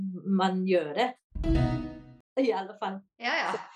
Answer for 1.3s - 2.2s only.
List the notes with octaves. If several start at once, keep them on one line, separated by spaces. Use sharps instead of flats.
D#3
C#3 E4
B2 B3 D#4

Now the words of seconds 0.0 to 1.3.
man gjør det.